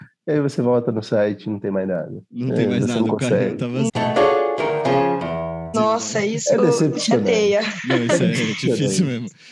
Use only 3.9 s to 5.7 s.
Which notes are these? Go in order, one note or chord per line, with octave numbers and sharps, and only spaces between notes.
B2 A3 A4
D4 F4 F#4 G#4 A4 C#5
D2 D#3 A#4
C#3 F3 C#4
E2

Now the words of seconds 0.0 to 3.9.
E aí você volta no site e não tem mais nada. Não é, tem mais nada, o carrinho tá vazio.